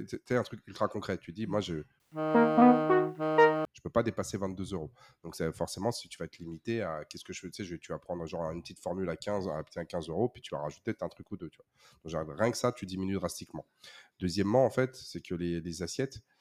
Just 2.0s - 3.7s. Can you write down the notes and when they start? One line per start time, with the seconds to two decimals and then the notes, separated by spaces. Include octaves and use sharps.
2.14 D#3
2.35 A#3
2.58 A#3
2.62 B3
2.90 F#4
3.17 D#3
3.38 A#4